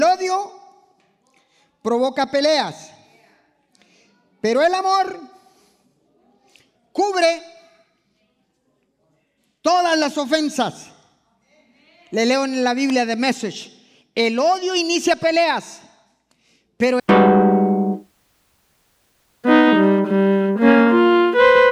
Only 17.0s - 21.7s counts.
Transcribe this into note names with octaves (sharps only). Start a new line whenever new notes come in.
G3 G#3 D#4 F#4 G4 B4
B3 D#4
G3
G3
A#3 C#4
F4
B4 C5